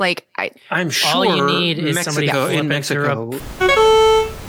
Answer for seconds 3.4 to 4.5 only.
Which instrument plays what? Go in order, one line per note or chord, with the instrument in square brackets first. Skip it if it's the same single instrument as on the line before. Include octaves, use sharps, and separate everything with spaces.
[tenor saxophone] F#4
C#5
A4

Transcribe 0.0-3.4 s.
Like I, I'm sure All you need is somebody Mexico, in flipping, Mexico, through, a,